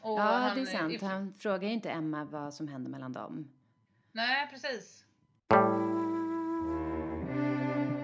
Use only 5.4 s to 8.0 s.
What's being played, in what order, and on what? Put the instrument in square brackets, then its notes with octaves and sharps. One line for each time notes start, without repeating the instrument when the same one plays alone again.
[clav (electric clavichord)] A2 G3 [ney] E4
[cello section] D#2
C3 D4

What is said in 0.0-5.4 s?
Ja, han, det är sant. Han frågar ju inte Emma vad som händer mellan dem. Nej, precis.